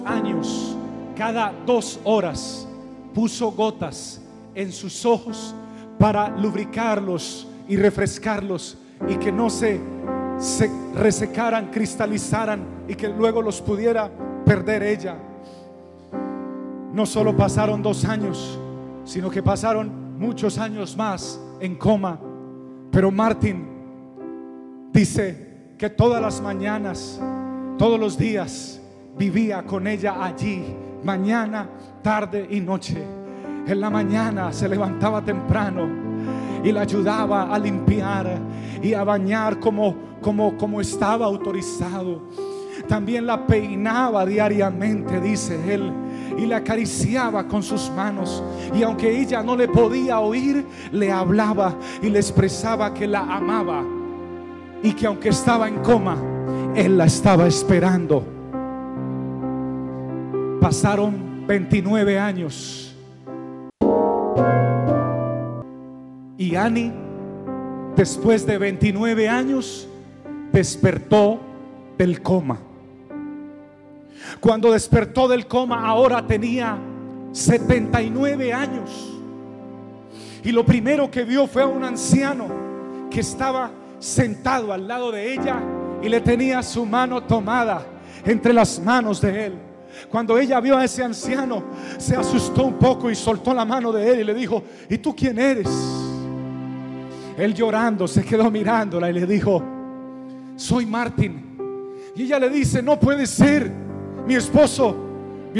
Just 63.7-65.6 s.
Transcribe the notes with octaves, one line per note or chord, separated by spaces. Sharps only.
G#3 A#3 C#4 D#4 F#4 A4
B2 B3 C4 C5 C#5 F5
D4 E4 D5